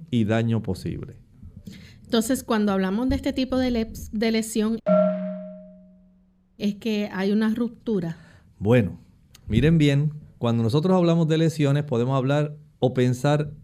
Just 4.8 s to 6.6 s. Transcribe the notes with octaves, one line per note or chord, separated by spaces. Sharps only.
F#3 D#5